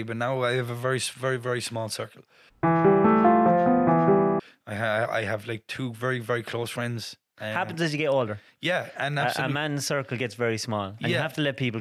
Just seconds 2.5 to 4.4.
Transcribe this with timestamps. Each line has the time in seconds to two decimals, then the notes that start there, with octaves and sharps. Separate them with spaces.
2.63 E3
2.84 G3
3.04 A3
3.24 F4
3.46 F3
3.66 B3
3.87 E3
4.08 G3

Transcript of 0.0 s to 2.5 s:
But now I have a very, very, very small circle.